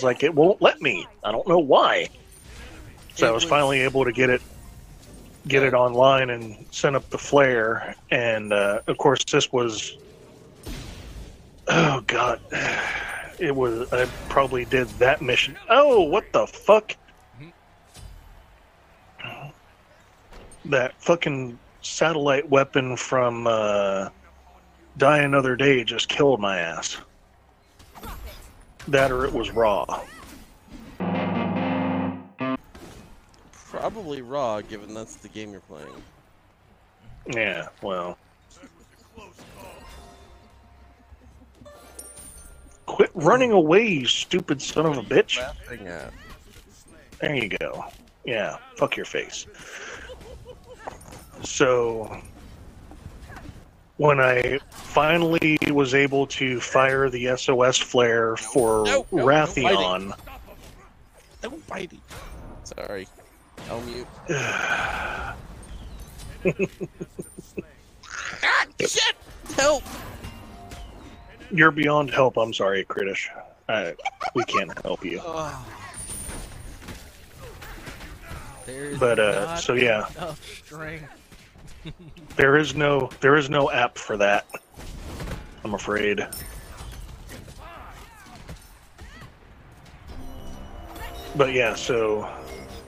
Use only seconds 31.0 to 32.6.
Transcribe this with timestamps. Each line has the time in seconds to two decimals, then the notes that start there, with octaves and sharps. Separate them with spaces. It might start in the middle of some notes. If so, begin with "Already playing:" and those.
Already playing: G2 F3
31.15 C4
31.35 A#3
31.56 C4
32.41 C3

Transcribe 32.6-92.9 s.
Probably raw, given that's the game you're playing. Yeah, well. Quit running away, you stupid son of a bitch. There you go. Yeah, fuck your face. So, when I finally was able to fire the SOS flare for No, no, no Rathian, No biting. Sorry. I'll mute. ah, shit! Help! you're beyond help. I'm sorry, Kritish. Uh, we can't help you. There's But uh, so yeah, there is no there is no app for that. I'm afraid. But yeah, so